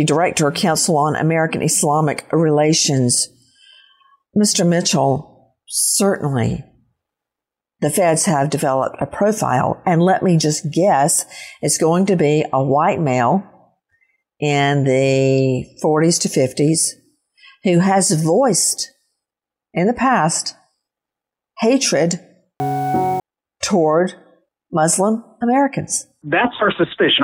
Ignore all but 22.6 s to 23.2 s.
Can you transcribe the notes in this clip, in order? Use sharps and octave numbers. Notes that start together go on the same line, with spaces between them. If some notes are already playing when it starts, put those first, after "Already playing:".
Already playing: C#3 F#5
F#3